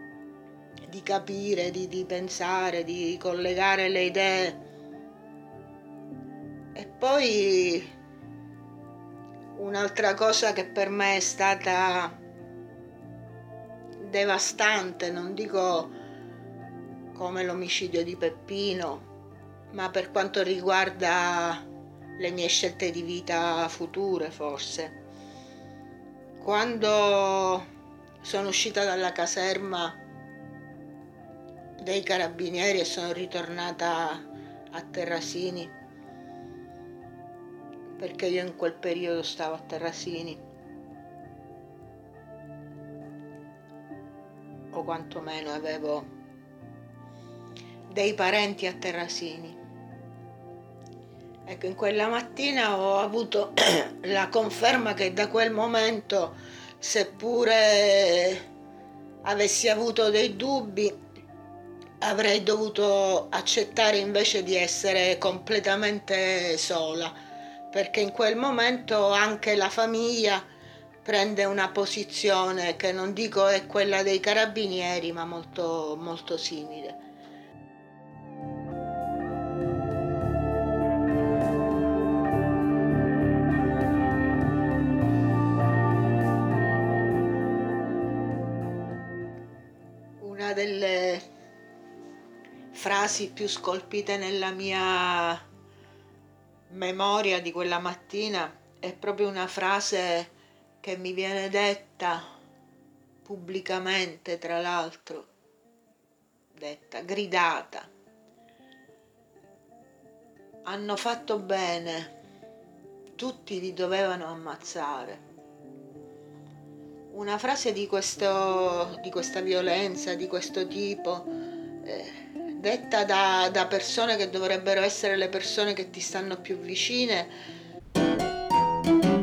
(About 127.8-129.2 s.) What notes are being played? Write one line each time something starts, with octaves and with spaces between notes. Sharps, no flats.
B2 D#3 A3 C4 D4 E4
F#4 F5
E2 A#5
D#3 E4
C#3 F#3 G3 D4